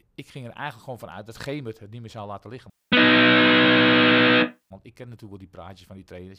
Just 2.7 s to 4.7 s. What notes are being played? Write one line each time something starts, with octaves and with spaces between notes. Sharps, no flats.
B3 D#4